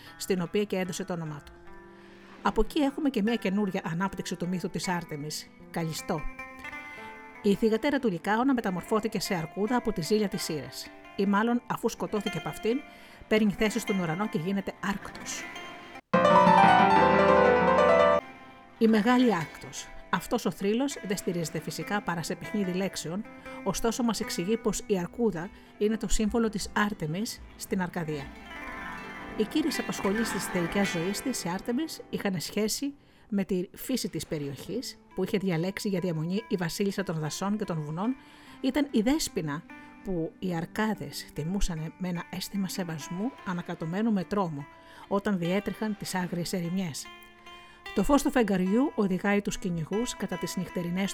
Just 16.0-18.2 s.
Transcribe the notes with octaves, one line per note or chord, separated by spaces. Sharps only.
B1 C5
D5
F#3
B5
F#3 A5
G5
B1
F#5
G3 G5
A5
E2
C5
G3
D5
E2 C5
B4
B3 A4
B4
F#3
C5
B3 D5
E5
D5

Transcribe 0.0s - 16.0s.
στην οποία και έδωσε το όνομά του. Από εκεί έχουμε και μια καινούρια ανάπτυξη του μύθου της Άρτεμις, Καλιστό. Η θηγατέρα του Λικάωνα μεταμορφώθηκε σε αρκούδα από τη ζήλια της Σύρας, ή μάλλον αφού σκοτώθηκε από αυτήν, παίρνει θέση στον ουρανό και γίνεται Άρκτος.